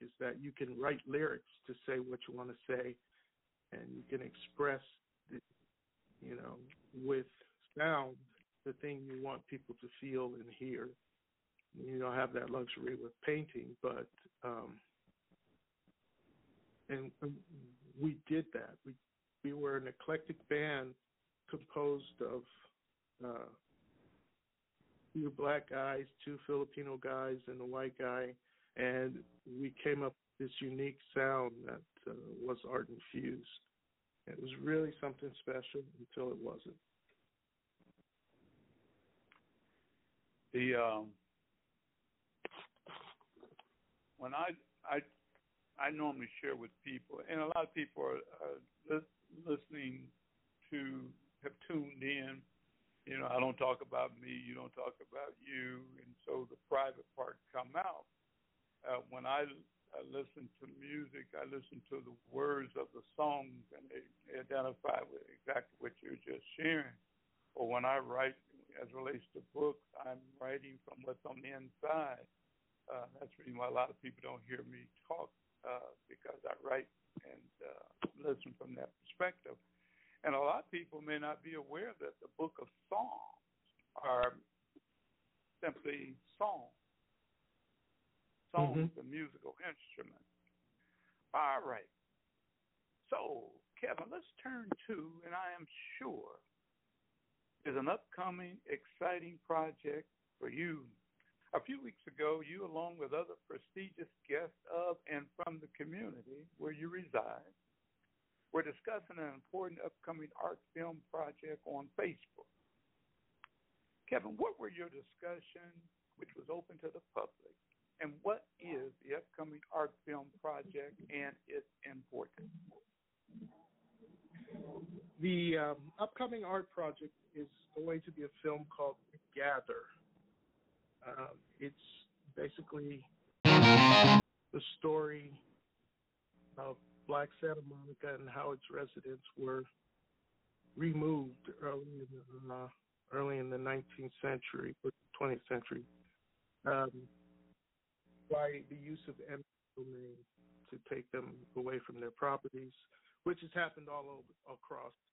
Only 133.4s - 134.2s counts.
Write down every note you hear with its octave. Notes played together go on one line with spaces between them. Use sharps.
D#3 F#3
A#2 A#4
C3
D#4 G#4
C#3 G#3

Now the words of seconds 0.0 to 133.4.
is that you can write lyrics to say what you want to say, and you can express, the, you know, with sound the thing you want people to feel and hear. You don't have that luxury with painting, but um, and, and we did that. We we were an eclectic band composed of uh, two black guys, two Filipino guys, and a white guy, and we came up with this unique sound that uh, was art infused. It was really something special until it wasn't. The um, when I I I normally share with people, and a lot of people are, are li- listening to have tuned in you know, I don't talk about me, you don't talk about you, and so the private part come out. Uh, when I, I listen to music, I listen to the words of the songs, and they, identify with exactly what you're just sharing. Or when I write, as relates to books, I'm writing from what's on the inside. Uh, that's the reason why a lot of people don't hear me talk uh, because I write and uh, listen from that perspective. And a lot of people may not be aware that the book of Psalms are simply songs. Songs, mm-hmm. a musical instrument. All right. So, Kevin, let's turn to, and I am sure is an upcoming exciting project for you. A few weeks ago, you, along with other prestigious guests of and from the community where you reside, we're discussing an important upcoming art film project on Facebook. Kevin, what were your discussions, which was open to the public, and what is the upcoming art film project and its importance? The um, upcoming art project is going to be a film called Gather. Um, it's basically